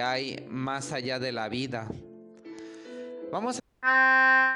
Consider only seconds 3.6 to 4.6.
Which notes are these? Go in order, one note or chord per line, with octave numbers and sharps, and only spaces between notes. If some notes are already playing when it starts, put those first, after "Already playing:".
C4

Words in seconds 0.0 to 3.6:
hay más allá de la vida. Vamos